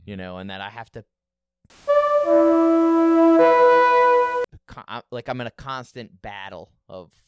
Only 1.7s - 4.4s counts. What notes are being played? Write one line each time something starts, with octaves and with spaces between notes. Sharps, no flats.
D5
E4
B4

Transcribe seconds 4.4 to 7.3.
like I'm in a constant battle of